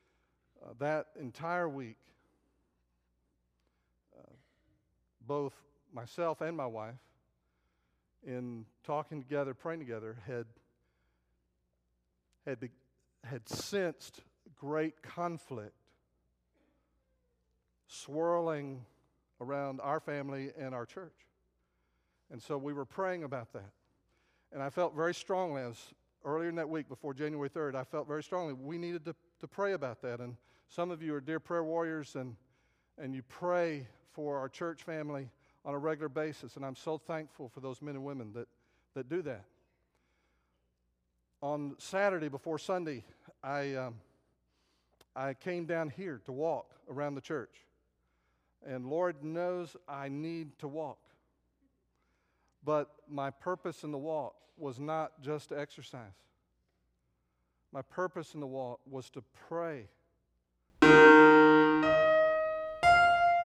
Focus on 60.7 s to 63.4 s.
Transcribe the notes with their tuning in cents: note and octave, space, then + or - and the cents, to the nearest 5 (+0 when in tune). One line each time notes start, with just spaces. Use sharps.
D#3 -15
D#5 +20
F5 -10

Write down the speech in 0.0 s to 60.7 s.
uh, that entire week, uh, both myself and my wife, in talking together, praying together, had, had, had sensed great conflict swirling around our family and our church. And so we were praying about that. And I felt very strongly, as earlier in that week before January 3rd, I felt very strongly we needed to, to pray about that. And some of you are dear prayer warriors and, and you pray for our church family on a regular basis. And I'm so thankful for those men and women that, that do that. On Saturday before Sunday, I, um, I came down here to walk around the church. And Lord knows I need to walk. But my purpose in the walk was not just to exercise. My purpose in the walk was to pray